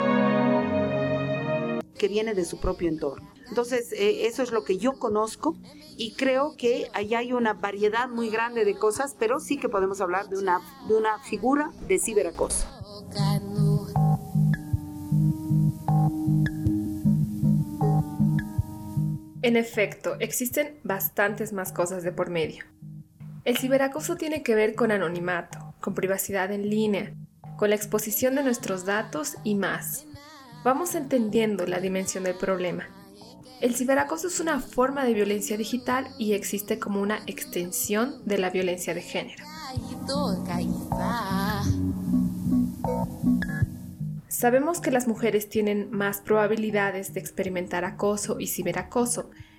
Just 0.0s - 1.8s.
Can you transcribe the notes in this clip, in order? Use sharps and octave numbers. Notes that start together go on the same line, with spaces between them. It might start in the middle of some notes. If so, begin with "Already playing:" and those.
Already playing: C#3 G#3 B3 D#4 C#5
D#5
F#2 C#3 G#3
D#3 A#3 F4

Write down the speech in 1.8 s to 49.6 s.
que viene de su propio entorno. Entonces, eh, eso es lo que yo conozco y creo que ahí hay una variedad muy grande de cosas, pero sí que podemos hablar de una, de una figura de ciberacoso. En efecto, existen bastantes más cosas de por medio. El ciberacoso tiene que ver con anonimato, con privacidad en línea, con la exposición de nuestros datos y más. Vamos entendiendo la dimensión del problema. El ciberacoso es una forma de violencia digital y existe como una extensión de la violencia de género. Sabemos que las mujeres tienen más probabilidades de experimentar acoso y ciberacoso,